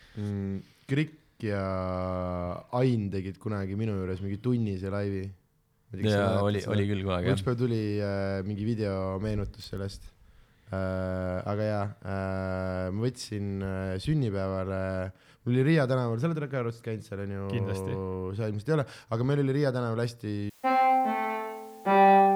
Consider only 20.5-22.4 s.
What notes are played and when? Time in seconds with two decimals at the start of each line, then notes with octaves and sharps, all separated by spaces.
20.64 C4
21.05 A3
21.86 G3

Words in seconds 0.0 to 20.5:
mm,. Krikk ja Ain tegid kunagi minu juures mingi tunnise laivi. jaa, oli, oli küll kunagi jah. ükspäev tuli äh, mingi videomeenutus sellest äh,. Aga jaa äh,, ma võtsin äh, sünnipäevale, mul oli Riia tänaval, sa oled ka arvatavasti käinud seal on ju? Kindlasti. sa ilmselt ei ole, aga meil oli Riia tänaval hästi